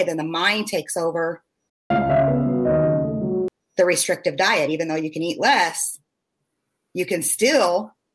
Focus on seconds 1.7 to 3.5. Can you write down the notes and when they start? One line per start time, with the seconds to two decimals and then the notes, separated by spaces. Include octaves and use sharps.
1.90 C#2 F5
2.09 C#3 E5
2.28 B3
2.46 F#3
2.65 D#2 D#5
2.84 C#3
3.03 A3
3.21 F#3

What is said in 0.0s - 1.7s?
Then the mind takes over